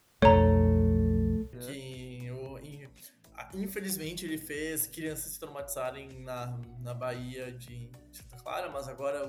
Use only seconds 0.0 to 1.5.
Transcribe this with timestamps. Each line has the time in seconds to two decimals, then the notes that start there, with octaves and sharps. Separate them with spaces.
0.22 B1 F2 A3 C#5 A#5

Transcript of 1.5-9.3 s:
que o, Infelizmente ele fez crianças se traumatizarem na, na Bahia de Santa Clara, mas agora